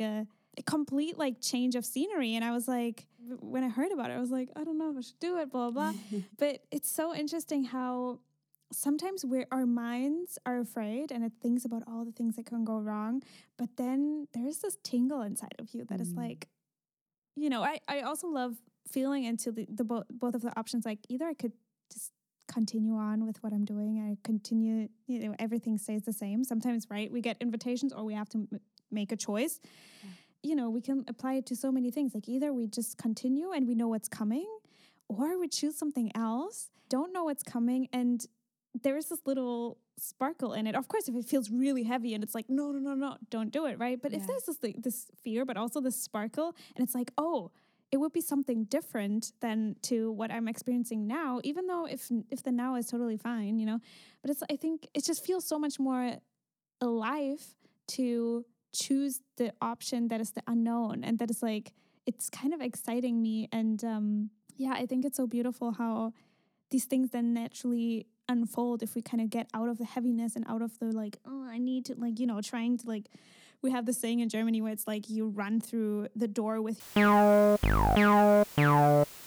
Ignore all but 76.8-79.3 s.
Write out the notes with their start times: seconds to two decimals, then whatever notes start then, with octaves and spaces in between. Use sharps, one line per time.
76.96 G#3
77.63 G#1
77.96 G#3
78.58 D3